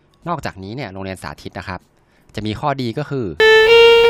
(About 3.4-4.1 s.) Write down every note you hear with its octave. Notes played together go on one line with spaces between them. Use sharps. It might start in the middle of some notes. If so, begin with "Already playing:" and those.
Already playing: A4
A#4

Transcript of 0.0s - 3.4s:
นอกจากนี้เนี่ยโรงเรียนสาธิตนะครับจะมีข้อดีก็คือ